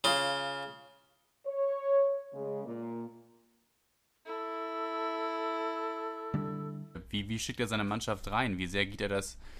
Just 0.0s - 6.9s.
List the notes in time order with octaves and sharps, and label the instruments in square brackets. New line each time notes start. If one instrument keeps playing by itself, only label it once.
[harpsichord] C#3 F4
[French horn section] C#5
C#3 G#3
A#2 A#3
[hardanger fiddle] E4 [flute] A4
[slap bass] D3 G3 D4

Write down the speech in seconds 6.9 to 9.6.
wie, wie schickt er seine Mannschaft rein? Wie sehr geht er das?